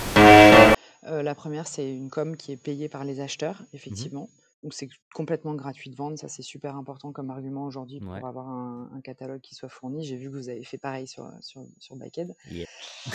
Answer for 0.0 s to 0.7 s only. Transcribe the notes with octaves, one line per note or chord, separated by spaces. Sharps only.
G#2
A2